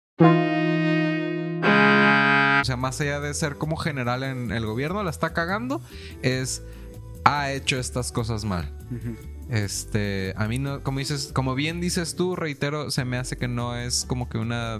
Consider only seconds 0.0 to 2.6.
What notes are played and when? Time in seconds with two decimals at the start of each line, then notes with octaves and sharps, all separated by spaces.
0.20 E3 D#4 F4
1.62 C#3 G#3 C#4 G6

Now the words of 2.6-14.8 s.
sea, más allá de ser como general en el gobierno, la está cagando, es ha hecho estas cosas mal. Este, a mí no, como dices, como bien dices tú, reitero, se me hace que no es como que una